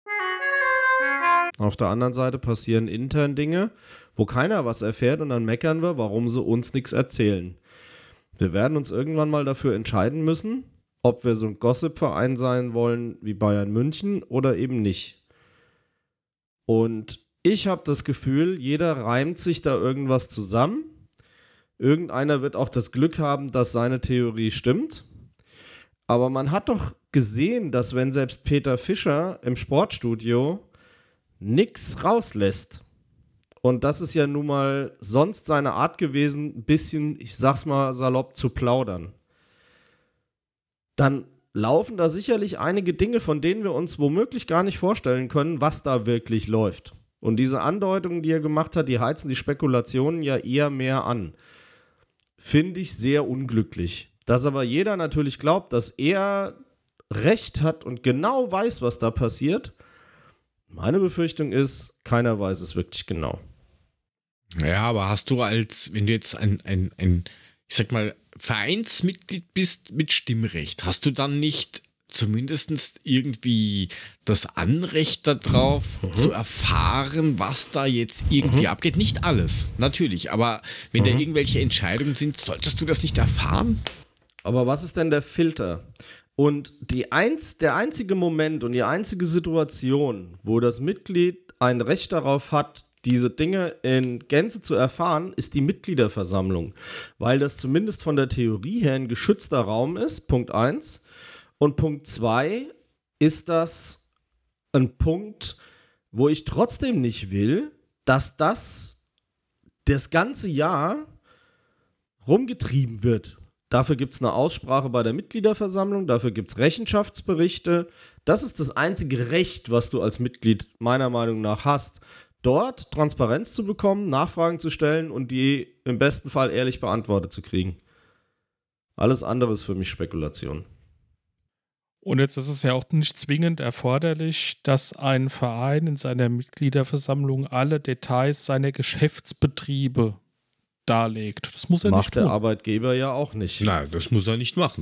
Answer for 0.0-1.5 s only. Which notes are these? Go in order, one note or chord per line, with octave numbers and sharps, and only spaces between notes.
G#4
F#4
C#5
C#5
C5
C5
C#4
F4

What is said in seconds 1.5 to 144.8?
Auf der anderen Seite passieren intern Dinge, wo keiner was erfährt und dann meckern wir, warum sie uns nichts erzählen. Wir werden uns irgendwann mal dafür entscheiden müssen, ob wir so ein Gossip-Verein sein wollen wie Bayern München oder eben nicht. Und ich habe das Gefühl, jeder reimt sich da irgendwas zusammen. Irgendeiner wird auch das Glück haben, dass seine Theorie stimmt. Aber man hat doch gesehen, dass wenn selbst Peter Fischer im Sportstudio nichts rauslässt, und das ist ja nun mal sonst seine Art gewesen, ein bisschen, ich sag's mal salopp, zu plaudern dann laufen da sicherlich einige Dinge, von denen wir uns womöglich gar nicht vorstellen können, was da wirklich läuft. Und diese Andeutungen, die er gemacht hat, die heizen die Spekulationen ja eher mehr an. Finde ich sehr unglücklich. Dass aber jeder natürlich glaubt, dass er Recht hat und genau weiß, was da passiert. Meine Befürchtung ist, keiner weiß es wirklich genau. Ja, aber hast du als, wenn du jetzt ein, ein, ein ich sag mal, Vereinsmitglied bist mit Stimmrecht, hast du dann nicht zumindest irgendwie das Anrecht darauf mhm. zu erfahren, was da jetzt irgendwie mhm. abgeht? Nicht alles, natürlich, aber wenn mhm. da irgendwelche Entscheidungen sind, solltest du das nicht erfahren? Aber was ist denn der Filter? Und die eins, der einzige Moment und die einzige Situation, wo das Mitglied ein Recht darauf hat, diese Dinge in Gänze zu erfahren, ist die Mitgliederversammlung, weil das zumindest von der Theorie her ein geschützter Raum ist, Punkt 1. Und Punkt 2 ist das ein Punkt, wo ich trotzdem nicht will, dass das das ganze Jahr rumgetrieben wird. Dafür gibt es eine Aussprache bei der Mitgliederversammlung, dafür gibt es Rechenschaftsberichte. Das ist das einzige Recht, was du als Mitglied meiner Meinung nach hast dort Transparenz zu bekommen, Nachfragen zu stellen und die im besten Fall ehrlich beantwortet zu kriegen. Alles andere ist für mich Spekulation. Und jetzt ist es ja auch nicht zwingend erforderlich, dass ein Verein in seiner Mitgliederversammlung alle Details seiner Geschäftsbetriebe darlegt. Das muss er Macht nicht tun. der Arbeitgeber ja auch nicht. Nein, das muss er nicht machen.